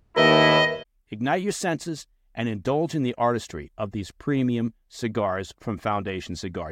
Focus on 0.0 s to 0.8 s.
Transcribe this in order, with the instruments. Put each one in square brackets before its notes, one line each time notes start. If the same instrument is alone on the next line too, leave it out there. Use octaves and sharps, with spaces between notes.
[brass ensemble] D#2 A2 E4 [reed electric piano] A#4 B4 E5 [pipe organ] D#5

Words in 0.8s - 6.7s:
Ignite your senses and indulge in the artistry of these premium cigars from Foundation Cigar.